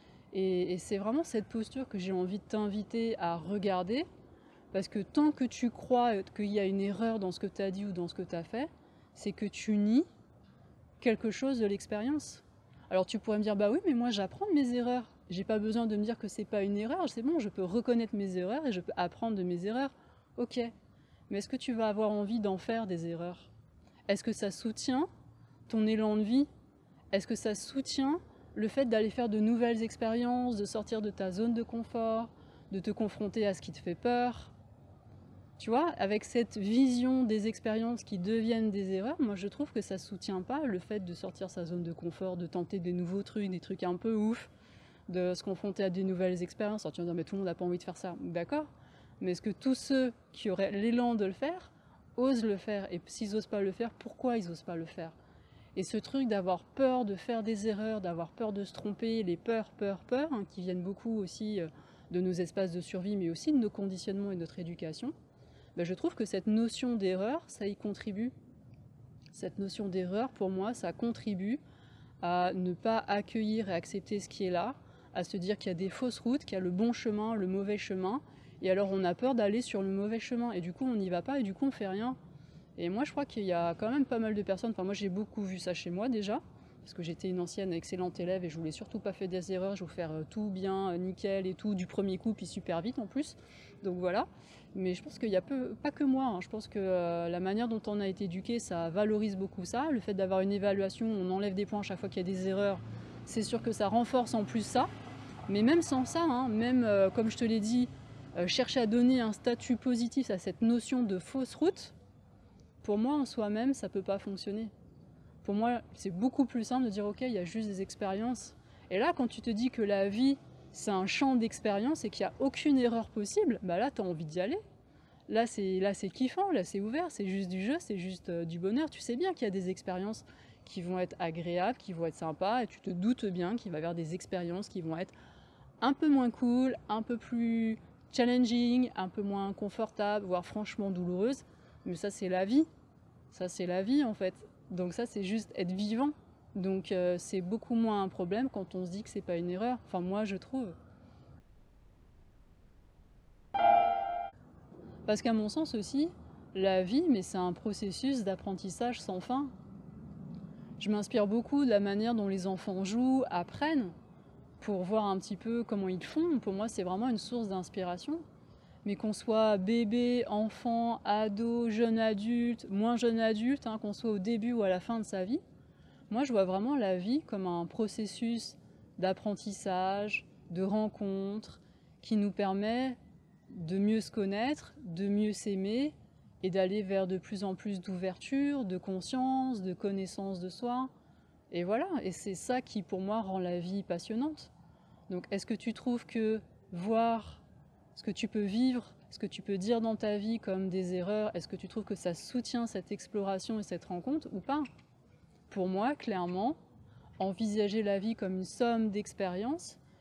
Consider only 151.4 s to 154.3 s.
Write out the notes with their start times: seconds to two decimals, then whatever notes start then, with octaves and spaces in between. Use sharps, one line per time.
153.54 G5
153.59 F5
153.63 E5